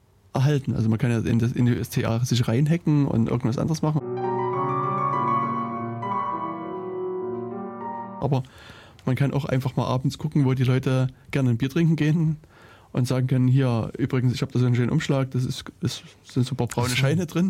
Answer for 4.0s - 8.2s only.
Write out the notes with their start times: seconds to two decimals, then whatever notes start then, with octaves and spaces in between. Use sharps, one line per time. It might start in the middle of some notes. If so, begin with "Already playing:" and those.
Already playing: B2 F#3 G3
4.17 G5
4.24 G3 A#5
4.39 B5
4.53 C#3 C#6
4.69 D6
4.83 G3 D6
4.98 C#6
5.13 A#2 B5
5.28 C#6
5.42 A#2 C#6
5.72 A#2
6.02 G3 B5
6.11 C#6
6.19 B5
6.32 E3
6.62 F#3
6.92 F#3
7.21 A#2
7.51 G3
7.81 G3 A#5